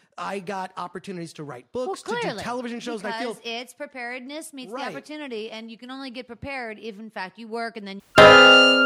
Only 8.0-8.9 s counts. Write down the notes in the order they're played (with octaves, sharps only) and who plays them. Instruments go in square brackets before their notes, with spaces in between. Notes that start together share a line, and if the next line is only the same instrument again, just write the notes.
[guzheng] C4 [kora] G#4 B4 D5 [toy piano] D#5 [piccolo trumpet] F6